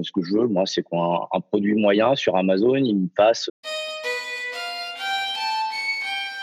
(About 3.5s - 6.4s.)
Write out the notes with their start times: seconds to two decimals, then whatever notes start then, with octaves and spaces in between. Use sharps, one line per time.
3.64 D#5
4.03 B4
4.52 F5
4.97 G5
5.37 A5
5.72 C#7
6.04 G5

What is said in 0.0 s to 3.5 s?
Ce que je veux, moi, c'est qu'un un produit moyen sur Amazon, il me fasse